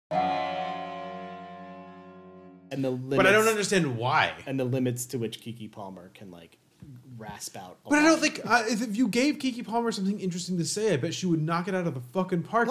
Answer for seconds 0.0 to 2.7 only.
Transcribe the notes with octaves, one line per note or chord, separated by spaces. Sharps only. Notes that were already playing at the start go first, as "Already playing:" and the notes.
F#2 F3 D#5 F#5